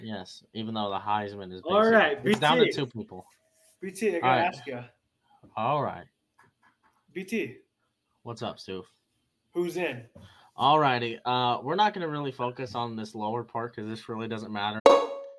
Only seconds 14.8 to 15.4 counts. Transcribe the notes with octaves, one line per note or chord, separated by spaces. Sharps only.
C#5